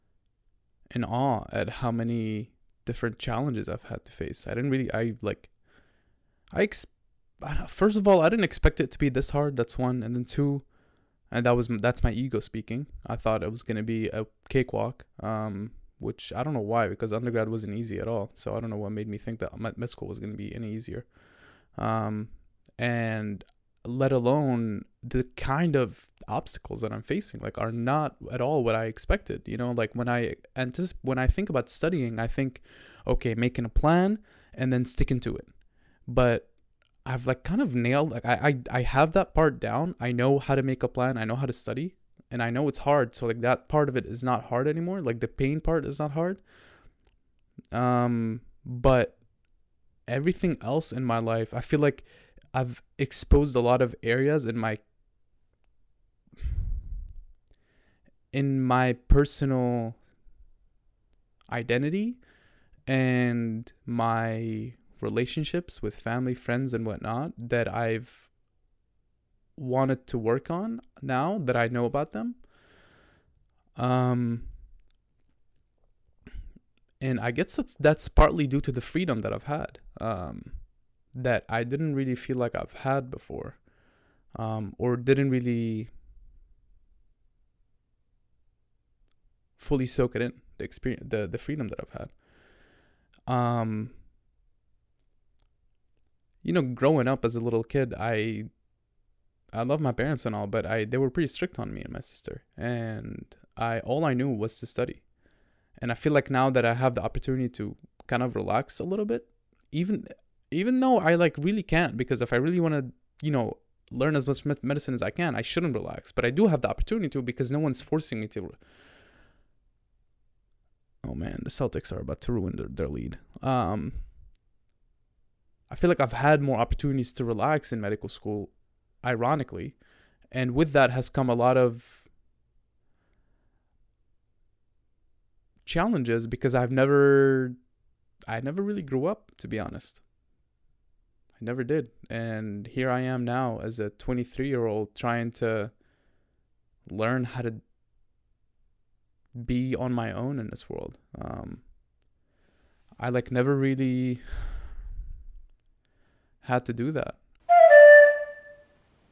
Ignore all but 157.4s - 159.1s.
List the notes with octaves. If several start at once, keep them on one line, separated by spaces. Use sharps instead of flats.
F5
E5
D5